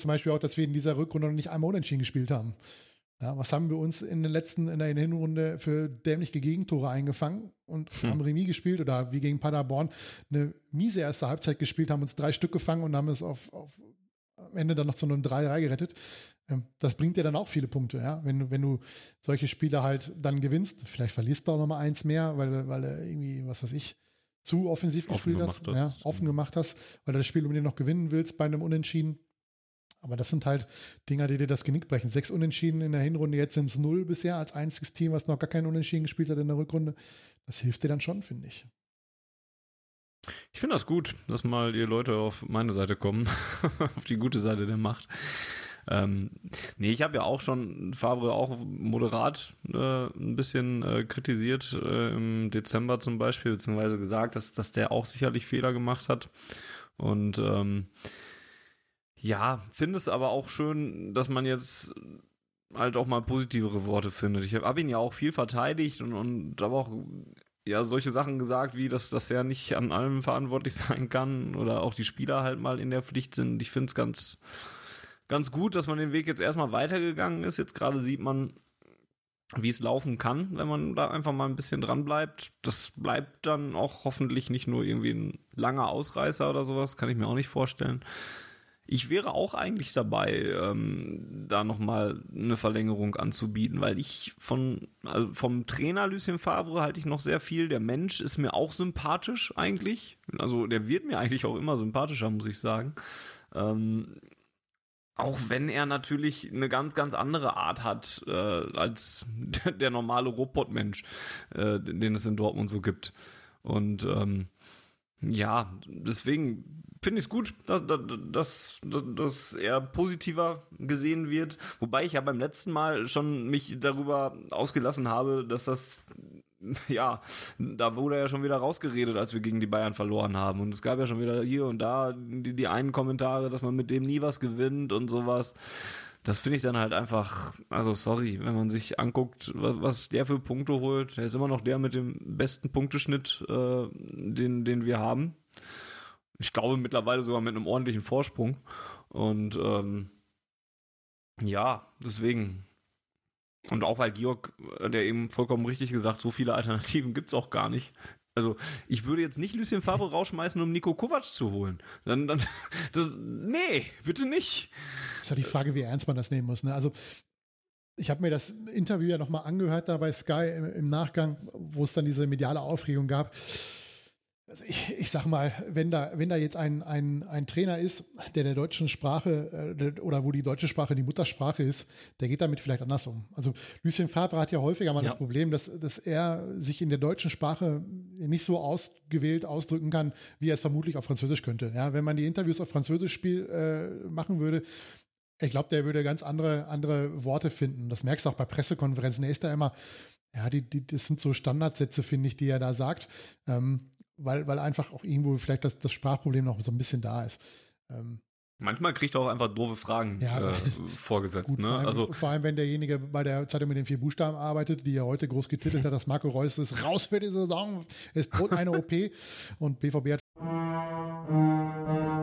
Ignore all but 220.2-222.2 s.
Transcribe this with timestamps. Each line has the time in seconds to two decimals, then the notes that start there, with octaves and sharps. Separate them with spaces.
220.38 E3
221.26 D#3
221.85 D#3